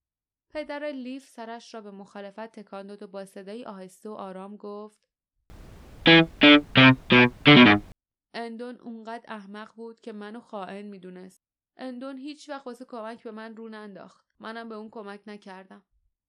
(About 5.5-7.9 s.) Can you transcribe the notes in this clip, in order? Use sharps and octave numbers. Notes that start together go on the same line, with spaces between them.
E3
D3
C3
B2
D3
B2
G#2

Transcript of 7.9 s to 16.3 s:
اندون اونقدر احمق بود که منو خائن می‌دونست. اندون هیچ وقت واسه کمک به من رو ننداخت. منم به اون کمک نکردم.